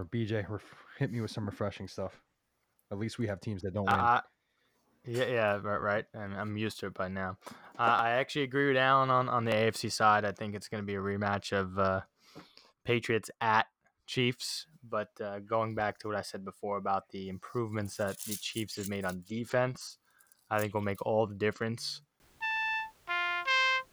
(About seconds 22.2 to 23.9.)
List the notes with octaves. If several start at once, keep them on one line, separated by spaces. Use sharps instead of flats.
A5
F4
C5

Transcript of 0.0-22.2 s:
BJ, ref- hit me with some refreshing stuff. At least we have teams that don't win. Uh, yeah, yeah, right, right. And I'm used to it by now. Uh, I actually agree with Alan on, on the AFC side. I think it's going to be a rematch of uh, Patriots at Chiefs. But uh, going back to what I said before about the improvements that the Chiefs have made on defense, I think will make all the difference.